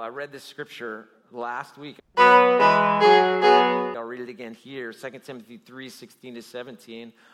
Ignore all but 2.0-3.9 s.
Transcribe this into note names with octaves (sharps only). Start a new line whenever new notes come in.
F#3 B3 B4
E3 G#3 B4
F#3 G#4
F#3 B3 G#4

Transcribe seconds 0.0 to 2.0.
I read this scripture last week.